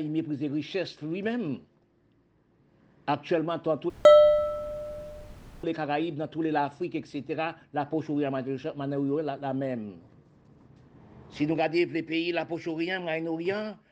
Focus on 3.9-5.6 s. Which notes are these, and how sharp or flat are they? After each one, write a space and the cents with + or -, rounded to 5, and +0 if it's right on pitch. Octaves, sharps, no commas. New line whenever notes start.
D5 +35 E6 +0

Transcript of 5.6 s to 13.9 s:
les Caraïbes, dans tous les l'Afrique, etc., la poche la, la même. Si nous regardons les pays, la poche Moyen-Orient,